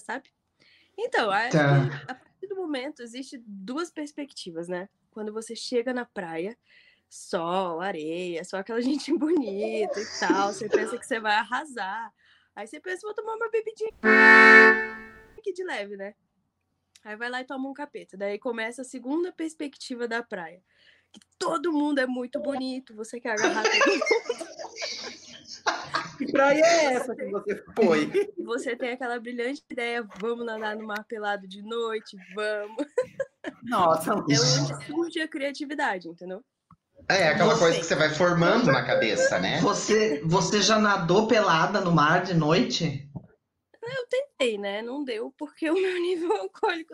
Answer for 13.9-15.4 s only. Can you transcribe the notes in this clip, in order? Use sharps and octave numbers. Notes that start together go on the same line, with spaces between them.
A3 C4 F#4 A4